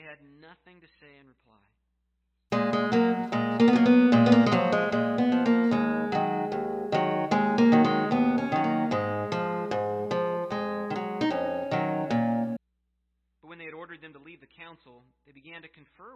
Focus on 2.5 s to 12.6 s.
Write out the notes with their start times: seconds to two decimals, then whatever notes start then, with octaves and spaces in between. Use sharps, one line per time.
2.52 A#2 G#3
2.73 G#3
2.92 F#3 A#3
3.32 A#2 G#3
3.60 A#3
3.68 B3
3.73 F#3 A#3
3.86 B3
4.12 A#2 G#3
4.26 B3
4.32 A#3
4.46 G#3
4.52 F3 F#3
4.72 G#3
4.92 A#2 G#3
5.18 B3
5.32 F3
5.46 A#3
5.71 D#2 G#3
6.12 D#3 F#3
6.52 D#2
6.92 D#3 F#3
7.31 D#2 G#3
7.58 A#3
7.72 D#3 F#3
7.84 G#3
8.11 D#2 B3
8.38 C#4
8.52 D#3 F#3
8.64 A#3
8.91 G#2 G#3
9.32 F3
9.71 G#2
10.11 F3
10.50 F2 G#3
10.90 D#3
10.96 F#3
11.21 D#4
11.30 F2 C#4
11.71 D#3 F#3
12.10 A#2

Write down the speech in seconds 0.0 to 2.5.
had nothing to say in reply.